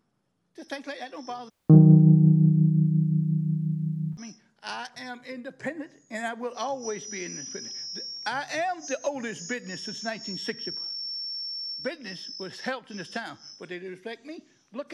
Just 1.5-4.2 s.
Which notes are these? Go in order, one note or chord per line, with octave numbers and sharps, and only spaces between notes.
D#3 F#3